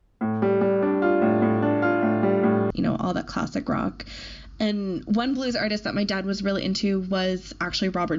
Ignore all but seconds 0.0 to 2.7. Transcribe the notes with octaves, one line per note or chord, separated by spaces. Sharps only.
A2
G3
G3
D4
F4
A2
A2
D4
F4
A2
G3
A2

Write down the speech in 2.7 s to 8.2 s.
you know, all that classic rock. And one blues artist that my dad was really into was actually Robert